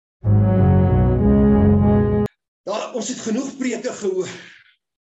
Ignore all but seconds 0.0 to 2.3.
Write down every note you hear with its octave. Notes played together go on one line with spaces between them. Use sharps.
G#1 G#2 F#3
F#1 F#2 C#3
B1 B2
C#2 C#3 G#3
F#1 F#2 C#3
C#2 B2 G#3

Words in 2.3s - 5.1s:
"Daar ons het genoeg preke gehoor."